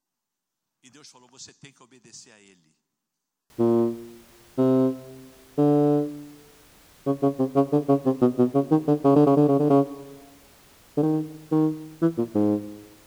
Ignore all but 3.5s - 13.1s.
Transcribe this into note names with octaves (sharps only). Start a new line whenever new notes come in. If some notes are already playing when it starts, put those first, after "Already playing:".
A#2
C3
D3
C#3
C#3
C3
C#3
D3
C#3
C3
B2
B2
C#3
D#3
D3
C#3
D3
C#3
D3
C#3
D3
C#3
D3
D#3
D#3
E3
A#2
G#2